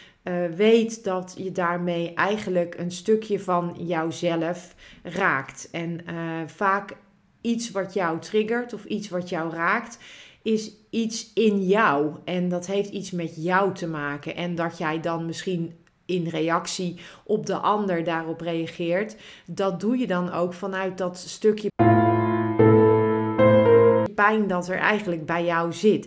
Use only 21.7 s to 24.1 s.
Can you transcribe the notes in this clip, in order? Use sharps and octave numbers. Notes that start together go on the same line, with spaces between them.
A2 F4
A2 A4
A2 C5
A#4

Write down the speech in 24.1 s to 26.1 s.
pijn dat er eigenlijk bij jou zit.